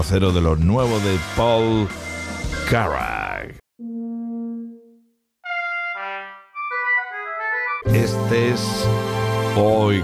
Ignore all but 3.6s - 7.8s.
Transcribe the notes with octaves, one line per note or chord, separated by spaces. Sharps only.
A#3
F5
G3
D6
B4
B5
F#5
G#4
E5
A4
B4
D6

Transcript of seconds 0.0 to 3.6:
Cero de lo nuevo de Paul Carrack.